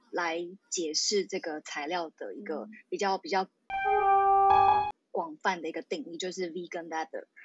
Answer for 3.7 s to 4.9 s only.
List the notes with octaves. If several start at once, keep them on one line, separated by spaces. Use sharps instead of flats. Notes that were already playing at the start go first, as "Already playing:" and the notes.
Already playing: G5
G#4
G4
G#5
G#5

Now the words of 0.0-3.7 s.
来解释这个材料的一个比较比较。